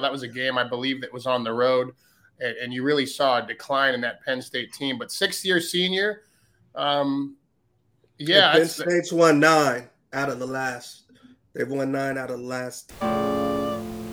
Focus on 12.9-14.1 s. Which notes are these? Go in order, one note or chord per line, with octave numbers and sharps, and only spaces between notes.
A2 C#3 F3 D5